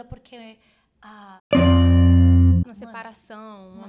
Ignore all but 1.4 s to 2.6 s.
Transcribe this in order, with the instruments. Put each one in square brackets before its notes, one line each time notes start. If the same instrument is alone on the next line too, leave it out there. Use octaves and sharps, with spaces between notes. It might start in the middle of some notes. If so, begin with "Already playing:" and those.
[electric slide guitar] F2 C4 D5